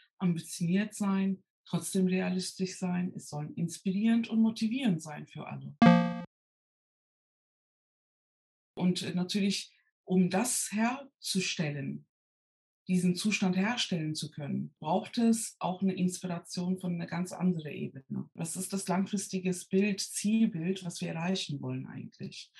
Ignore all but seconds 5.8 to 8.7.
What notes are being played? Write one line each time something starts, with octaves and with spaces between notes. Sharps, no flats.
F3 A#3